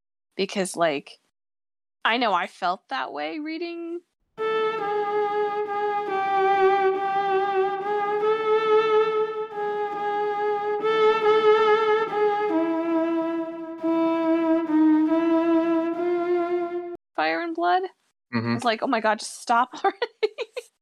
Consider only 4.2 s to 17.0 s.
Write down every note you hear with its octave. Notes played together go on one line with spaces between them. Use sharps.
A4
G#4
G#4
G4
G4
G#4
A4
G#4
G#4
A4
A4
G#4
E4
E4
D#4
E4
F4